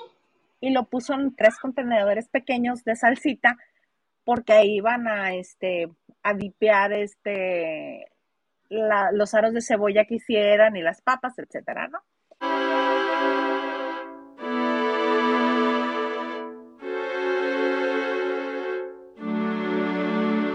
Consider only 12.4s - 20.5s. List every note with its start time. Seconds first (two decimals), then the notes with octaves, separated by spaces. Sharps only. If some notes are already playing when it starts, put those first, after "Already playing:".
Already playing: C#4 E4 G4 C5
14.41 B3 E4 A4 D5
16.80 C#4 F#4 A4 C5
19.19 F#3 A3 D4